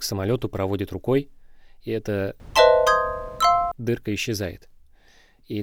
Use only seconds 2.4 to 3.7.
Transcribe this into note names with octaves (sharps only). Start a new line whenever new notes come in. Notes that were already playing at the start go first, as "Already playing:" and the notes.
B4 C5 D#5 E5 A5 C6
C6 D#6 G6 G#6
F5 C6 E6